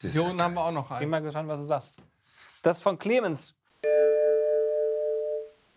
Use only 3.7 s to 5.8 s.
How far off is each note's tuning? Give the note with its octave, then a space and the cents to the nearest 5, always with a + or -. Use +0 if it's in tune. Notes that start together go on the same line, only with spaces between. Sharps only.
A4 +0 D5 +40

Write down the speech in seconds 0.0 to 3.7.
Das Hier unten haben wir auch noch Bin einen. mal gespannt, was du sagst. Das ist von Clemens.